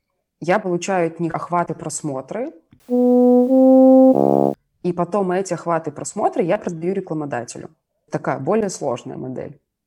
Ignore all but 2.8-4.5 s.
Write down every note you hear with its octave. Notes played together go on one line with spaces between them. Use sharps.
B3
C4
C#2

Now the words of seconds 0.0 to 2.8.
я получаю от них охваты просмотры,